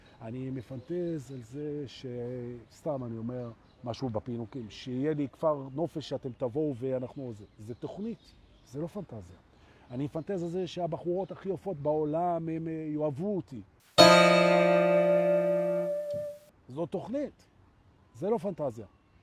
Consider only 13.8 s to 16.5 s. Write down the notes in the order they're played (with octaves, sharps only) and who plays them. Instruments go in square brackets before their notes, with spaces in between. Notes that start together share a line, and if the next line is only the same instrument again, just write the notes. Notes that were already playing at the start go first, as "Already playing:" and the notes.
[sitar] F3 E4 [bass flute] D5 [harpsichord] D#5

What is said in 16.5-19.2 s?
זו תוכנית, זה לא פנטזיה.